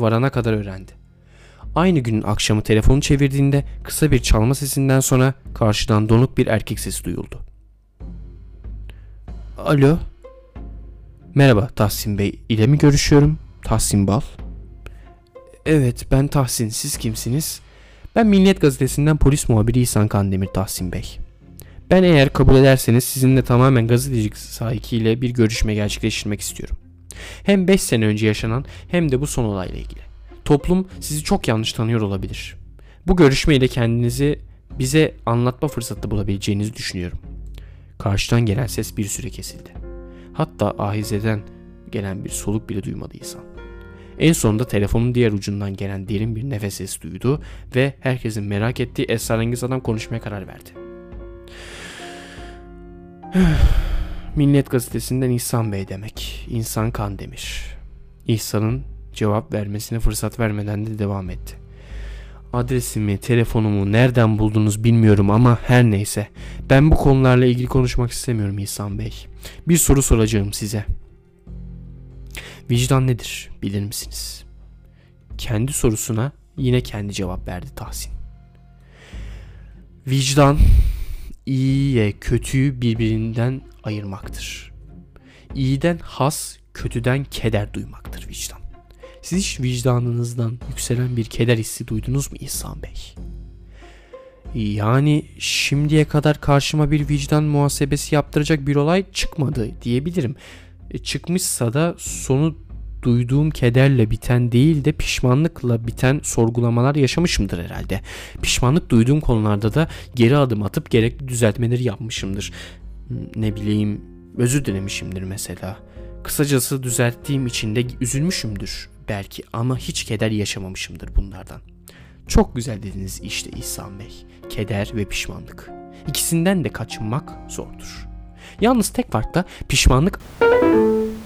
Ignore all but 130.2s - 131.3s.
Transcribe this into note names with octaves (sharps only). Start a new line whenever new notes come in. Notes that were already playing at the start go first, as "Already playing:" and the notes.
A#4
B4
E4
A3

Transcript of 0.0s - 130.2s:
varana kadar öğrendi. Aynı günün akşamı telefonu çevirdiğinde kısa bir çalma sesinden sonra karşıdan donuk bir erkek sesi duyuldu. Alo. Merhaba Tahsin Bey ile mi görüşüyorum? Tahsin Bal. Evet ben Tahsin siz kimsiniz? Ben Milliyet Gazetesi'nden polis muhabiri İhsan Kandemir Tahsin Bey. Ben eğer kabul ederseniz sizinle tamamen gazetecilik sahikiyle bir görüşme gerçekleştirmek istiyorum. Hem 5 sene önce yaşanan hem de bu son olayla ilgili. Toplum sizi çok yanlış tanıyor olabilir. Bu görüşmeyle kendinizi bize anlatma fırsatı bulabileceğinizi düşünüyorum. Karşıdan gelen ses bir süre kesildi. Hatta ahizeden gelen bir soluk bile duymadı insan. En sonunda telefonun diğer ucundan gelen derin bir nefes sesi duydu ve herkesin merak ettiği esrarengiz adam konuşmaya karar verdi. Millet gazetesinden İhsan Bey demek. İhsan Kandemir. İhsan'ın Cevap vermesine fırsat vermeden de devam etti. Adresimi, telefonumu nereden buldunuz bilmiyorum ama her neyse. Ben bu konularla ilgili konuşmak istemiyorum İhsan Bey. Bir soru soracağım size. Vicdan nedir bilir misiniz? Kendi sorusuna yine kendi cevap verdi Tahsin. Vicdan iyiye kötüyü birbirinden ayırmaktır. İyiden has, kötüden keder duymaktır vicdan. Siz hiç vicdanınızdan yükselen bir keder hissi duydunuz mu İhsan Bey? Yani şimdiye kadar karşıma bir vicdan muhasebesi yaptıracak bir olay çıkmadı diyebilirim. E, çıkmışsa da sonu duyduğum kederle biten değil de pişmanlıkla biten sorgulamalar yaşamışımdır herhalde. Pişmanlık duyduğum konularda da geri adım atıp gerekli düzeltmeleri yapmışımdır. Ne bileyim özür dilemişimdir mesela. Kısacası düzelttiğim için de üzülmüşümdür belki ama hiç keder yaşamamışımdır bunlardan. Çok güzel dediniz işte İhsan Bey. Keder ve pişmanlık. İkisinden de kaçınmak zordur. Yalnız tek fark pişmanlık